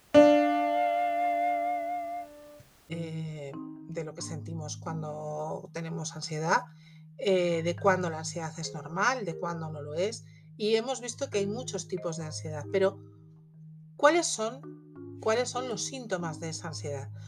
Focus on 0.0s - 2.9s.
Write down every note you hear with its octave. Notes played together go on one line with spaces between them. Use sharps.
D4 F5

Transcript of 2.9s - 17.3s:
eh, de lo que sentimos cuando tenemos ansiedad, eh, de cuándo la ansiedad es normal, de cuándo no lo es, y hemos visto que hay muchos tipos de ansiedad, pero ¿cuáles son, cuáles son los síntomas de esa ansiedad?